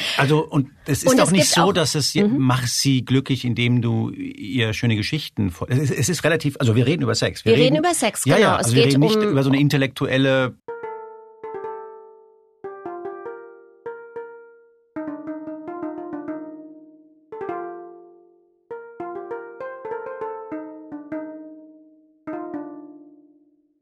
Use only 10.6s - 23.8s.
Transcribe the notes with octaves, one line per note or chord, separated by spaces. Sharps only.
A#4
A4
A4
G4
A4
G4
F4
G4
A#4
A#4
A#4
D#4
D4
D#4
D#4
F4
D#4
F4
D4
D#4
A4
G4
F4
A#4
F4
G4
A#4
C5
A4
A#4
C5
A4
D#4
D4
D#4
D#4
F4
D4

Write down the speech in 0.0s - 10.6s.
also und es ist und auch nicht so, auch, dass es mhm. mach sie glücklich, indem du ihr schöne Geschichten. Es, es ist relativ, also wir reden über Sex. Wir, wir reden, reden, über Sex, genau. Ja, ja, also es wir reden nicht um, über so eine intellektuelle.